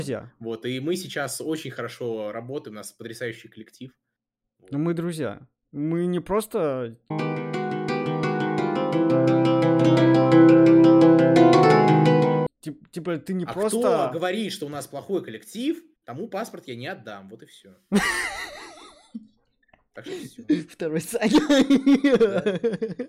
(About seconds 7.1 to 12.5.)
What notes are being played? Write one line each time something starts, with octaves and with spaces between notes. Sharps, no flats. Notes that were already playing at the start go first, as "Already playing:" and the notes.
Already playing: D#3 G#3
B3 G4
D#3
G#3 F#4
D#3
B3 G4
D#3
G#3 F#4
D#3
G3 F4
C4
E3
C3
G3
C4
E3
C3
D#4
G3 E4
C4
E3
C3
G3
C4
E3
C3
B3 F4
D#3 F#4
A4
G#3 G#4
D#3
B3 B4
D#3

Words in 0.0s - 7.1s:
друзья. Вот, и мы сейчас очень хорошо работаем, у нас потрясающий коллектив. Ну мы друзья. Мы не просто...